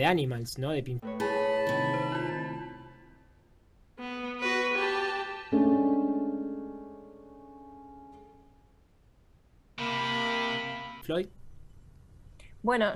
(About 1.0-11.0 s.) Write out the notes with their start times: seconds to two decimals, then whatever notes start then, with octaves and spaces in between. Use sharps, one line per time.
1.02 A2 B4 C#5
1.20 E4 G#4 A5 B5
1.67 C3 D#3
1.94 C5
2.12 E4 F4
3.99 B3
4.40 F#4 B4
4.74 G4 A5
5.52 G#3 A3 C#4 D4
9.79 C3 A#3 B5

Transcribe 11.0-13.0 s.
Floyd. Bueno,